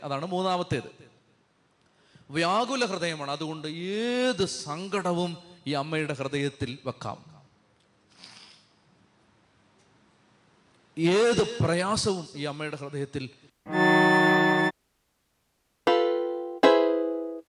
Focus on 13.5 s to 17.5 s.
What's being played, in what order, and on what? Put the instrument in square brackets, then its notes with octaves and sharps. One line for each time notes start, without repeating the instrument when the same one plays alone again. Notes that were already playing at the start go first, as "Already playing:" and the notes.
[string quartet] D#3 F#3 A6
[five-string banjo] F4 G4 A4 B4
E4 G#4 B4 C5 E5